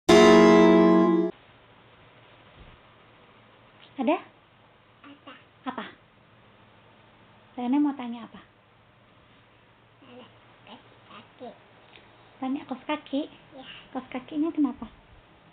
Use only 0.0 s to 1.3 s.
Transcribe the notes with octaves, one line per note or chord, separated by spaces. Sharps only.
F#3 A#3 E4 F4 G#4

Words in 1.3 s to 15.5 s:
Ada? apa? Apa? Reone mau tanya apa? Anak kaki kaki. Tanya kos kaki. Ya, Kos kakinya kenapa?